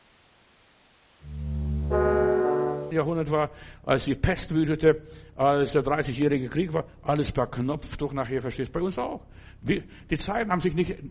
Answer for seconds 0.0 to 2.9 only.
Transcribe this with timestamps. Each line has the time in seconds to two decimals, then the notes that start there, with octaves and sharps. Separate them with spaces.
1.24 D2
1.90 B2 G#3
2.44 D3